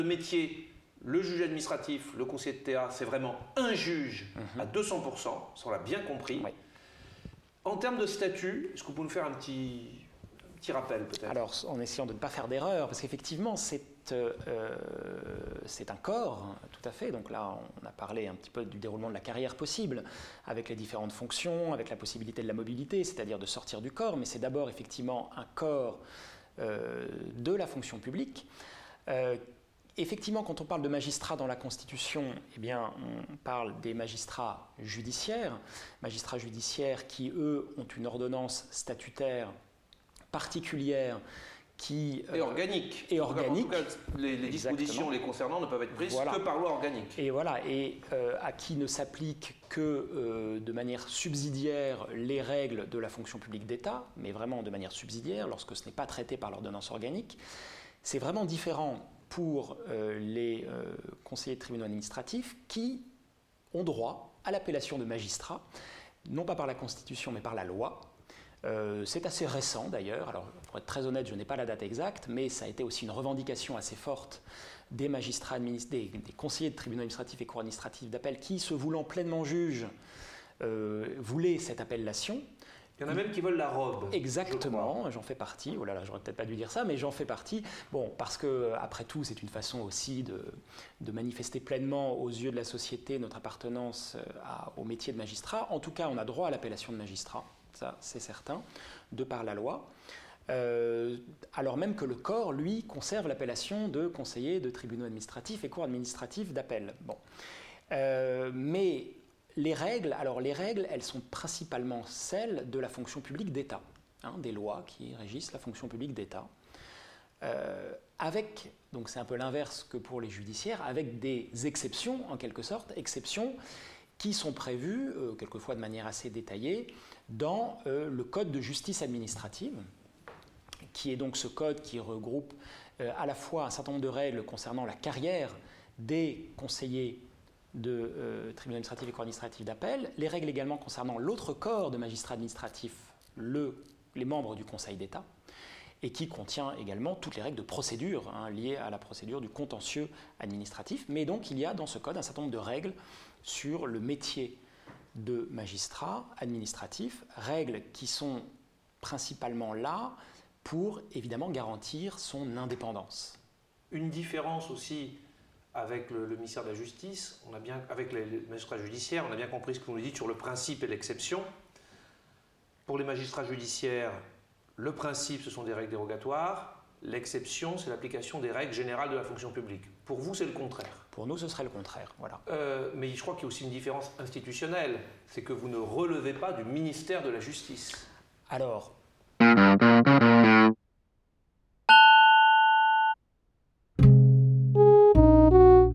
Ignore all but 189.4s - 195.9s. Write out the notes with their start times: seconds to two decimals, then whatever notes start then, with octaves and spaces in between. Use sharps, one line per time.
189.41 A#2
189.57 G2
189.81 A#2
190.06 C#3
190.21 A#2
190.43 A2
191.89 A5 F#6 F7 G7
193.99 C3 G#3
194.76 G#4
195.15 A#1 D#4
195.51 F#4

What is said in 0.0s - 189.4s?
métier, le juge administratif, le conseiller de TA, c'est vraiment un juge mhm. à 200%, ça on l'a bien compris. En termes de statut, est-ce que vous pouvez nous faire un petit, Alors, en essayant de ne pas faire d'erreur, parce qu'effectivement, c'est euh, c'est un corps, hein, tout à fait. Donc là, on a parlé un petit peu du déroulement de la carrière possible, avec les différentes fonctions, avec la possibilité de la mobilité, c'est-à-dire de sortir du corps, mais c'est d'abord effectivement un corps euh, de la fonction publique. Euh, effectivement, quand on parle de magistrats dans la Constitution, eh bien, on parle des magistrats judiciaires, magistrats judiciaires qui, eux, ont une ordonnance statutaire particulière qui et organique. Et organique. les, dispositions les concernant ne peuvent être prises que par loi organique. Et voilà, et euh, à qui ne s'appliquent que euh, de manière subsidiaire les règles de la fonction publique d'État, mais vraiment de manière subsidiaire, lorsque ce n'est pas traité par l'ordonnance organique. C'est vraiment différent pour euh, les conseillers de tribunaux administratifs qui ont droit à l'appellation de magistrat, non pas par la Constitution, mais par la loi, euh, c'est assez récent d'ailleurs, alors pour être très honnête, je n'ai pas la date exacte, mais ça a été aussi une revendication assez forte des magistrats, des, des conseillers de tribunaux administratifs et cours administratifs d'appel qui, se voulant pleinement juges, voulait cette appellation. Il y en a même qui veulent la robe. Exactement, j'en fais partie. Oh là là, j'aurais peut-être pas dû dire ça, mais j'en fais partie. Bon, parce que après tout, c'est une façon aussi de, de, manifester pleinement aux yeux de la société notre appartenance au métier de magistrat. En tout cas, on a droit à l'appellation de magistrat, c'est certain, de par la loi. Euh, alors même que le corps, lui, conserve l'appellation de conseiller de tribunaux administratifs et cours administratifs d'appel. Bon. Euh, mais les règles, alors les règles, elles sont principalement celles de la fonction publique d'État, hein, des lois qui régissent la fonction publique d'État. Euh, avec, donc c'est un peu l'inverse que pour les judiciaires, avec des exceptions en quelque sorte, exceptions qui sont prévues, quelquefois de manière assez détaillée, dans le Code de justice administrative, qui est donc ce code qui regroupe euh, à la fois un certain nombre de règles concernant la carrière des conseillers de euh, tribunal administratif et cour administratif d'appel, les règles également concernant l'autre corps de magistrats administratifs, les membres du Conseil d'État, et qui contient également toutes les règles de procédure hein, liées à la procédure du contentieux administratif. Mais donc il y a dans ce code un certain nombre de règles sur le métier de magistrat administratif, règles qui sont principalement là pour évidemment garantir son indépendance. Une différence aussi avec le, ministère de la Justice, on a bien, avec les, magistrats judiciaires, on a bien compris ce que vous nous dites sur le principe et l'exception. Pour les magistrats judiciaires, le principe, ce sont des règles dérogatoires. L'exception, c'est l'application des règles générales de la fonction publique. Pour vous, c'est le contraire. Pour nous, ce serait le contraire. Voilà. Euh, mais je crois qu'il y a aussi une différence institutionnelle. C'est que vous ne relevez pas du ministère de la Justice. Alors,